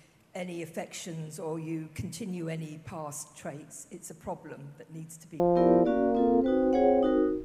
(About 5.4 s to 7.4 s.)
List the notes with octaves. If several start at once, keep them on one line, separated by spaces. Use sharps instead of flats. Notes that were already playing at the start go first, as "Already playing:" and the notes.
Already playing: F3
B3 E4 G4 A#4 D5
A#3 C#4 F#4 A#4 D5
C4 F4 A4
C4 D#4 F#4 B4
F4 G#4 C#5 F#5
D#4 F#4 A#4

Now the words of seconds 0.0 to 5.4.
any affections or you continue any past traits, it's a problem that needs to be